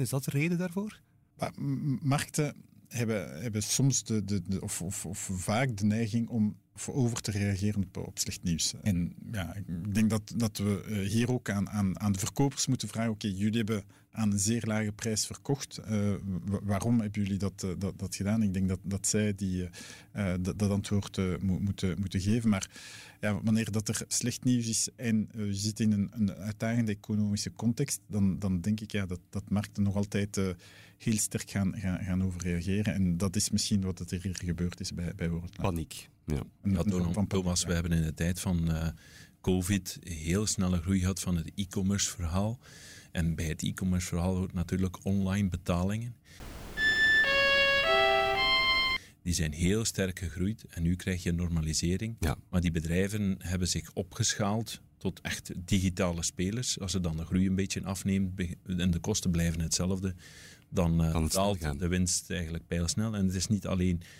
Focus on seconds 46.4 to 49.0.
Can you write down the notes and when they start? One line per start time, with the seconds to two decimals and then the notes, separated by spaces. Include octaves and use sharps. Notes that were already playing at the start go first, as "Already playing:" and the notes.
46.79 A6
47.26 C#5
47.86 G4 E5
48.37 C6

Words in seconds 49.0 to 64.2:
Die zijn heel sterk gegroeid en nu krijg je normalisering. Ja. Maar die bedrijven hebben zich opgeschaald tot echt digitale spelers. Als ze dan de groei een beetje afneemt en de kosten blijven hetzelfde, dan uh, daalt de winst eigenlijk pijlsnel. En het is niet alleen